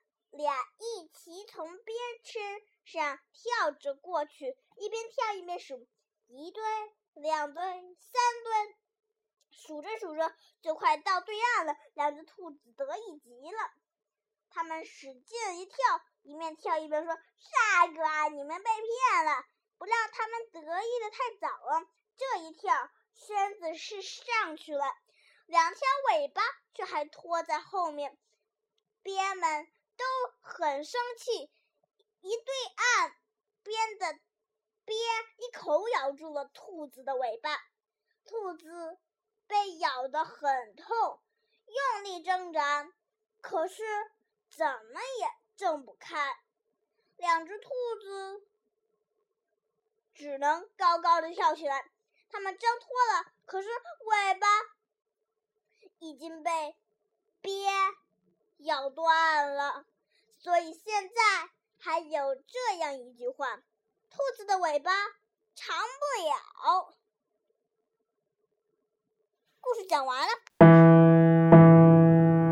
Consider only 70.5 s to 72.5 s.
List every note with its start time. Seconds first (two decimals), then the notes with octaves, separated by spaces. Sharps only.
70.61 E3
71.52 E3